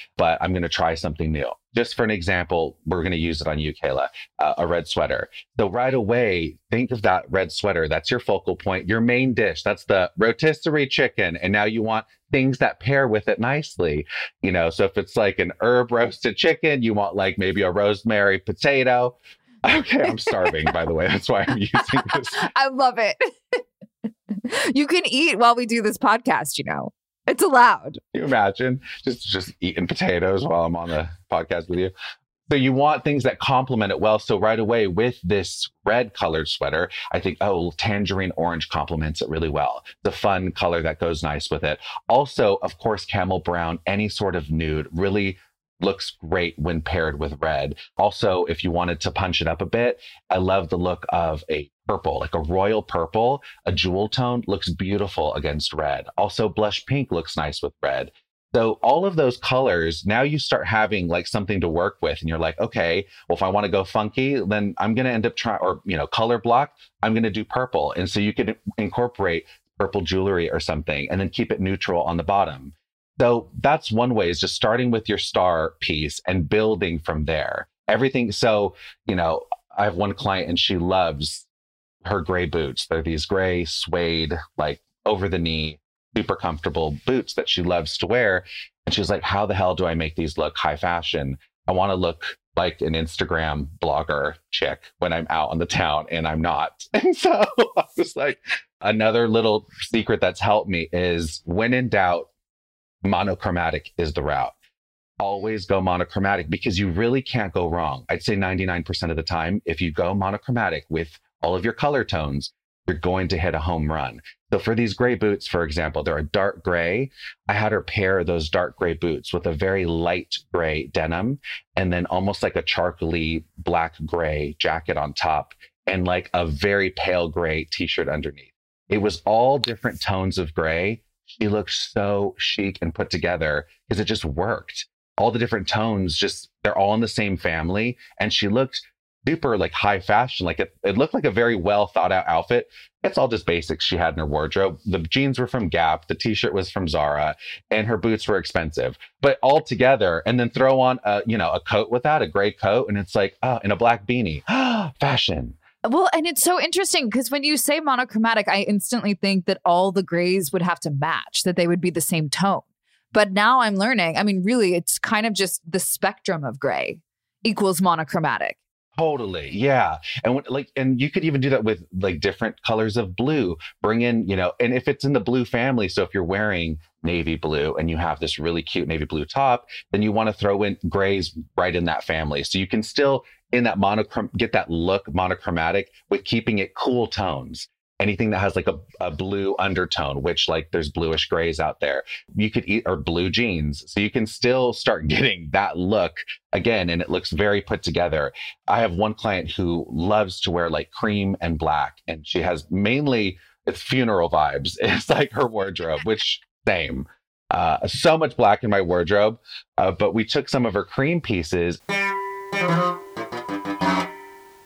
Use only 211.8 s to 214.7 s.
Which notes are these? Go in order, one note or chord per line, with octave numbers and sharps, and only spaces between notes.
G3
G3
F3
E3
F3
A2
A#2
G2
G2
F2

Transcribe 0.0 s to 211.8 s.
but I'm going to try something new. Just for an example, we're going to use it on you, Kayla, uh, a red sweater. So right away, think of that red sweater. That's your focal point, your main dish. That's the rotisserie chicken. And now you want things that pair with it nicely. You know, so if it's like an herb roasted chicken, you want like maybe a rosemary potato. Okay, I'm starving, by the way. That's why I'm using this. I love it. you can eat while we do this podcast, you know. It's allowed. Can you imagine just just eating potatoes while I'm on the podcast with you? So you want things that complement it well. So right away with this red colored sweater, I think, oh, tangerine orange complements it really well. The fun color that goes nice with it. Also, of course, camel brown, any sort of nude really looks great when paired with red. Also, if you wanted to punch it up a bit, I love the look of a purple, like a royal purple, a jewel tone looks beautiful against red. Also, blush pink looks nice with red. So all of those colors, now you start having like something to work with and you're like, okay, well, if I want to go funky, then I'm going to end up trying, or, you know, color block, I'm going to do purple. And so you could incorporate purple jewelry or something and then keep it neutral on the bottom. So that's one way is just starting with your star piece and building from there. Everything. So, you know, I have one client and she loves her gray boots. They're these gray suede, like over the knee, super comfortable boots that she loves to wear. And she's like, how the hell do I make these look high fashion? I want to look like an Instagram blogger chick when I'm out on the town and I'm not. And so I was like, another little secret that's helped me is when in doubt, monochromatic is the route. Always go monochromatic because you really can't go wrong. I'd say 99% of the time, if you go monochromatic with all of your color tones, you're going to hit a home run. So for these gray boots, for example, they're a dark gray. I had her pair those dark gray boots with a very light gray denim and then almost like a charcoaly black gray jacket on top and like a very pale gray t-shirt underneath. It was all different tones of gray. She looked so chic and put together because it just worked. All the different tones, just they're all in the same family. And she looked super like high fashion. Like it, it looked like a very well thought out outfit. It's all just basics she had in her wardrobe. The jeans were from Gap, the t-shirt was from Zara, and her boots were expensive. But all together, and then throw on a you know a coat with that, a gray coat, and it's like oh, and a black beanie, fashion. Well, and it's so interesting because when you say monochromatic, I instantly think that all the grays would have to match, that they would be the same tone. But now I'm learning, I mean, really, it's kind of just the spectrum of gray equals monochromatic. Totally. Yeah. And when, like, and you could even do that with like different colors of blue. Bring in, you know, and if it's in the blue family, so if you're wearing navy blue and you have this really cute navy blue top, then you want to throw in grays right in that family. So you can still in that monochrome, get that look monochromatic with keeping it cool tones. Anything that has like a, a blue undertone, which like there's bluish grays out there, you could eat or blue jeans. So you can still start getting that look again. And it looks very put together. I have one client who loves to wear like cream and black and she has mainly it's funeral vibes. It's like her wardrobe, which same. Uh, so much black in my wardrobe, uh, but we took some of her cream pieces